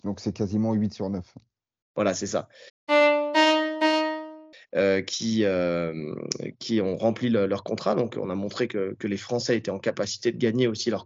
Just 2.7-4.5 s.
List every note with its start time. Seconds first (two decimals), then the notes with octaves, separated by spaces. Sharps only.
2.89 D4
3.35 D#4
3.82 D#4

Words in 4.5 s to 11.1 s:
Euh, qui, euh, qui ont rempli leur contrat. Donc, on a montré que, que, les Français étaient en capacité de gagner aussi leur